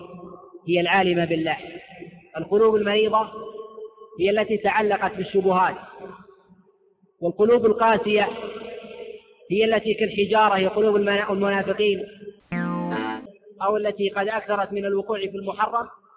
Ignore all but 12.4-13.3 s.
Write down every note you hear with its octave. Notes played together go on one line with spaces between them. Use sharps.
F3 A#3 C4 D#4
A2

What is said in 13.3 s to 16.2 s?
أو التي قد أكثرت من الوقوع في المحرم